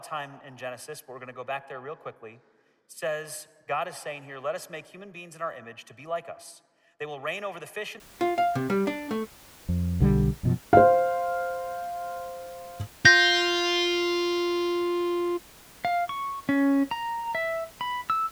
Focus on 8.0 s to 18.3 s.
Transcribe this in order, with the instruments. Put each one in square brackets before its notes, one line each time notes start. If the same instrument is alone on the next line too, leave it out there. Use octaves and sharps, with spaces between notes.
[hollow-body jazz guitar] F4
F5
C3
G3
D4
A3
[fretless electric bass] F2
B1 D3 E3 G3
F#2 B2 F3
[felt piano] C5 F5
[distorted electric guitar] F4 [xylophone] G6 A#6
[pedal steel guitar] F5
C#6
C#4
A#5
E5
B5
E6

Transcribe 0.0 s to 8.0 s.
of time in Genesis, but we're going to go back there real quickly. Says God is saying here, let us make human beings in our image to be like us. They will reign over the fish in